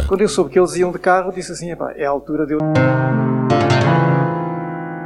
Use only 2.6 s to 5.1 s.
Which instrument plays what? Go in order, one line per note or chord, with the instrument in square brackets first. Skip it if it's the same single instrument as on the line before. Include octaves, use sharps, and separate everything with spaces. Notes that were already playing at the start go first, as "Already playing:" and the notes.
Already playing: [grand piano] D#3 D#4
[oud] C3 [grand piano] C4
[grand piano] A3
[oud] D3 [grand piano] F4
[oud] C#3
C3
C#3
[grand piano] E3